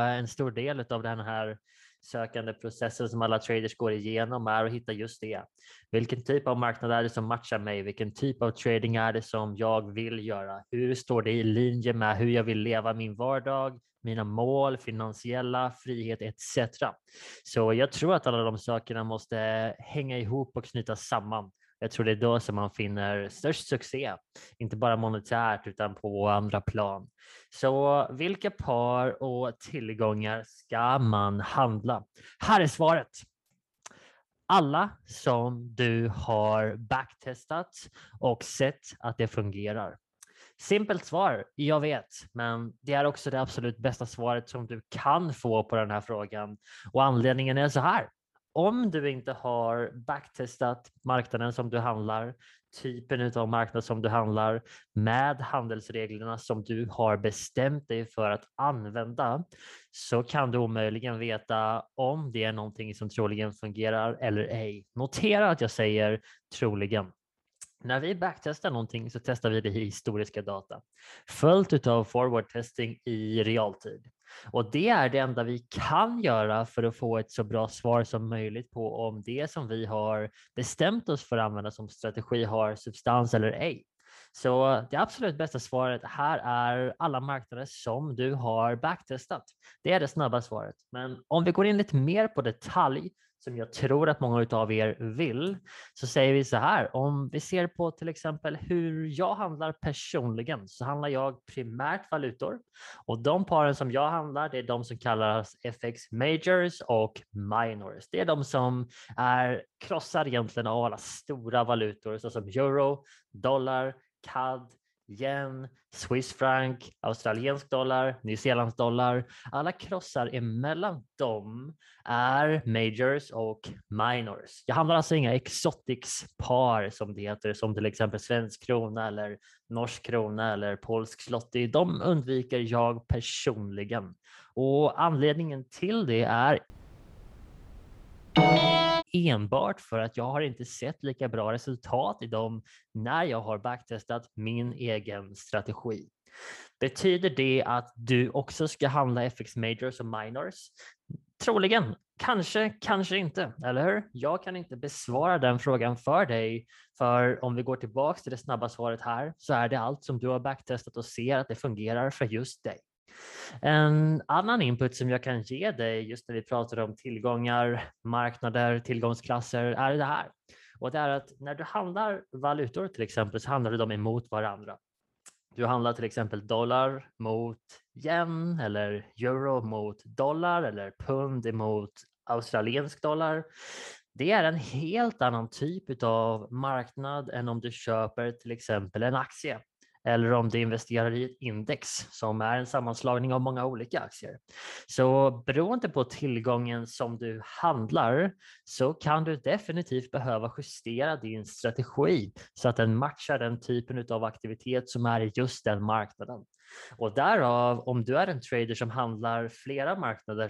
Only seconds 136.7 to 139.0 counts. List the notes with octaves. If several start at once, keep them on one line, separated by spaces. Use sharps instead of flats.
D3 E3 D#4 F#5
E4